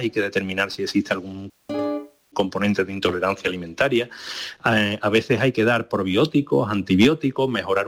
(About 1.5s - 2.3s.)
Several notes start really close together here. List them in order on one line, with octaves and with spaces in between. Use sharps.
D4 G#4 D5 E4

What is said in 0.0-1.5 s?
hay que determinar si existe algún